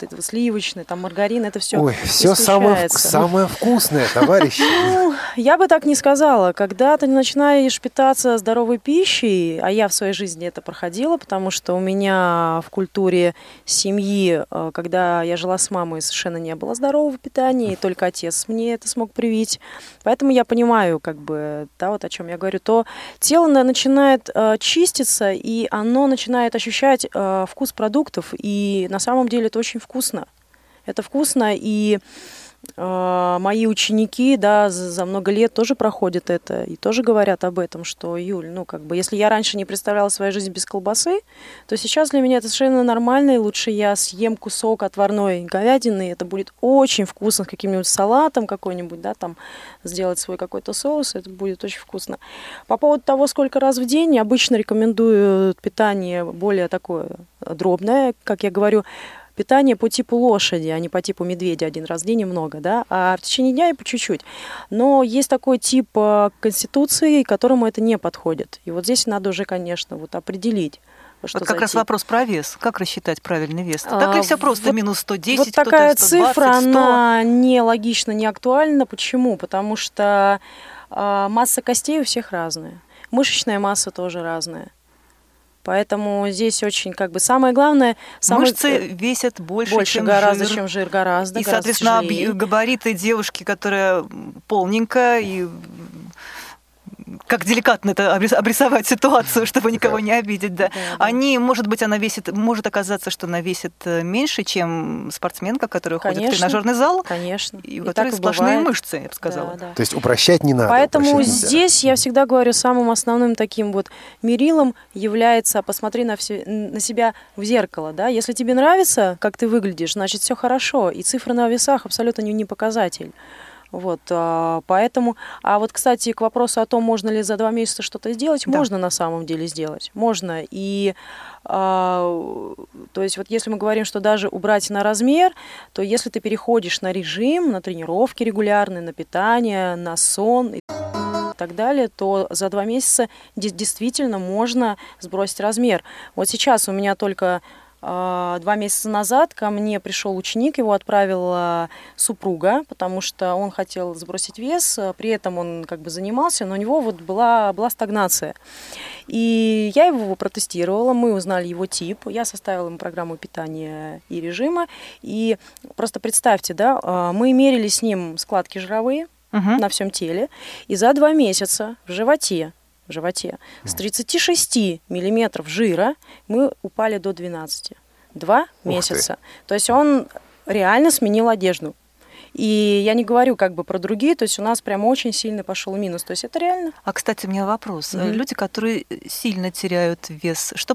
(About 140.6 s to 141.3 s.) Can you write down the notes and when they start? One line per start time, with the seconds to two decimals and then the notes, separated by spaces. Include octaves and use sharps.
140.69 G2 D#4
140.94 G#3 E4
141.14 E4